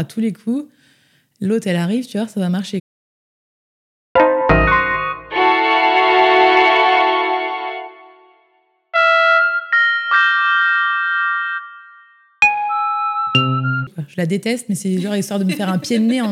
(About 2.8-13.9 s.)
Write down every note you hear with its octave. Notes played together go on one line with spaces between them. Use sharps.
D#4 C5 F5 A5 B5
A1 F#2 D#3 D#4 E5 D#6 A#6 D#7
C6 C#6 F#6 A#6 C#7
E4 F#4 A4 F5 C#6
E5 F6
F6 A#6
D6 F6 G6 A#6
G#5 D#7
E6
C3 F7
F6